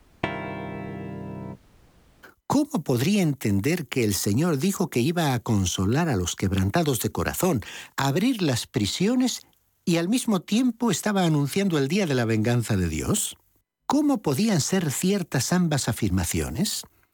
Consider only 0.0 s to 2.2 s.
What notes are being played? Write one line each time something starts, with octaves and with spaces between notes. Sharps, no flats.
C2 G2 D#3 E4 F4